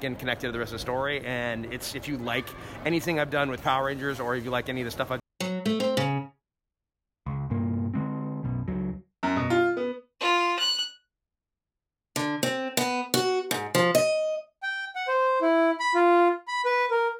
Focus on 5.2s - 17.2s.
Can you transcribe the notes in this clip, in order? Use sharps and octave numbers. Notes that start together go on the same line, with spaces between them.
F#3
A3
C4
C#3
C#2
C2 G2 A#2 A#3
D3 G#3 C4
B1 F#2 B2
C#2 F#3
F#2
B2
F4
B3
F4
F#6
D3
C4
B3
F#4
G#2
F3
D#5
G5
F#5
C5
E4
B5
F4
B5
B4
A#4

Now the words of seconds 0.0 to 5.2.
and connected to the rest of the story. And it's if you like anything I've done with Power Rangers, or if you like any of the stuff I've